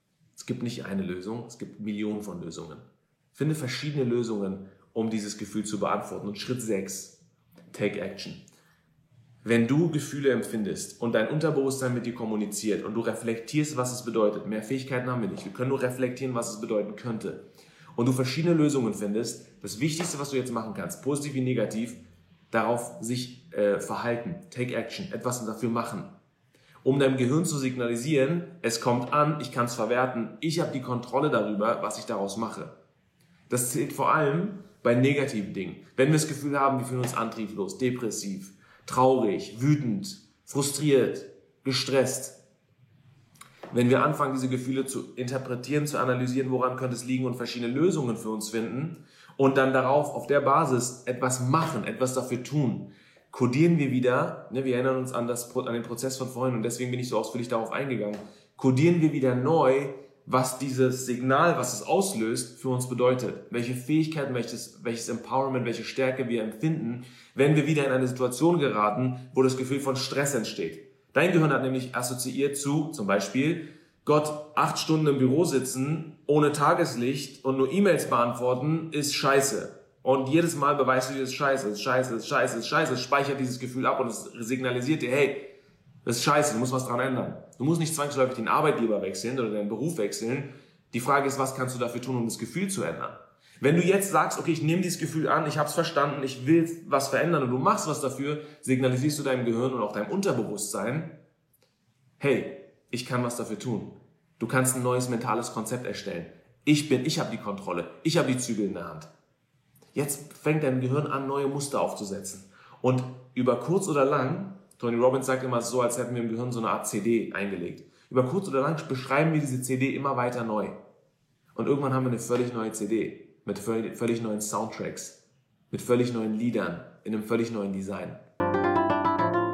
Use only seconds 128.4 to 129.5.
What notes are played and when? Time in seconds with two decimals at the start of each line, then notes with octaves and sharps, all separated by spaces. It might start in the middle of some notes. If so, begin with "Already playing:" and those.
Already playing: G2 F3 C4 D4
128.54 G4
128.64 F4
128.75 E4
128.90 D4
129.05 E4
129.19 A2 F3 E4
129.33 F4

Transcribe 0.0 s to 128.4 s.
Es gibt nicht eine Lösung, es gibt Millionen von Lösungen. Finde verschiedene Lösungen, um dieses Gefühl zu beantworten. Und Schritt 6, take action. Wenn du Gefühle empfindest und dein Unterbewusstsein mit dir kommuniziert und du reflektierst, was es bedeutet, mehr Fähigkeiten haben wir nicht, wir können nur reflektieren, was es bedeuten könnte, und du verschiedene Lösungen findest, das Wichtigste, was du jetzt machen kannst, positiv wie negativ, darauf sich äh, verhalten, take action, etwas dafür machen, um deinem Gehirn zu signalisieren, es kommt an, ich kann es verwerten, ich habe die Kontrolle darüber, was ich daraus mache. Das zählt vor allem bei negativen Dingen. Wenn wir das Gefühl haben, wir fühlen uns antriebslos, depressiv, traurig, wütend, frustriert, gestresst. Wenn wir anfangen, diese Gefühle zu interpretieren, zu analysieren, woran könnte es liegen und verschiedene Lösungen für uns finden und dann darauf, auf der Basis etwas machen, etwas dafür tun, kodieren wir wieder, ne, wir erinnern uns an, das, an den Prozess von vorhin und deswegen bin ich so ausführlich darauf eingegangen, kodieren wir wieder neu was dieses Signal, was es auslöst, für uns bedeutet. Welche Fähigkeiten, welches, welches Empowerment, welche Stärke wir empfinden, wenn wir wieder in eine Situation geraten, wo das Gefühl von Stress entsteht. Dein Gehirn hat nämlich assoziiert zu, zum Beispiel, Gott, acht Stunden im Büro sitzen, ohne Tageslicht und nur E-Mails beantworten, ist scheiße. Und jedes Mal beweist du dir, es ist scheiße, es ist scheiße, es ist scheiße, es speichert dieses Gefühl ab und es signalisiert dir, hey, das ist scheiße, du musst was dran ändern. Du musst nicht zwangsläufig den Arbeitgeber wechseln oder deinen Beruf wechseln. Die Frage ist, was kannst du dafür tun, um das Gefühl zu ändern? Wenn du jetzt sagst, okay, ich nehme dieses Gefühl an, ich habe es verstanden, ich will was verändern und du machst was dafür, signalisierst du deinem Gehirn und auch deinem Unterbewusstsein, hey, ich kann was dafür tun. Du kannst ein neues mentales Konzept erstellen. Ich bin, ich habe die Kontrolle, ich habe die Zügel in der Hand. Jetzt fängt dein Gehirn an, neue Muster aufzusetzen. Und über kurz oder lang Tony Robbins sagt immer so, als hätten wir im Gehirn so eine Art CD eingelegt. Über kurz oder lang beschreiben wir diese CD immer weiter neu. Und irgendwann haben wir eine völlig neue CD mit völlig, neuen Soundtracks, mit völlig neuen Liedern, in einem völlig neuen Design.